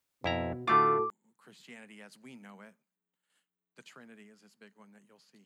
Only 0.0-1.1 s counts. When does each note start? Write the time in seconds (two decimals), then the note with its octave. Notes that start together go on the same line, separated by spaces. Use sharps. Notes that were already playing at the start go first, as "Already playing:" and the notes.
0.24 F2 B2 B3 E4 A#5
0.68 A2 D3 A3 F4 F#4 A4 D6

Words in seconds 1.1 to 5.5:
Christianity as we know it. The Trinity is this big one that you'll see.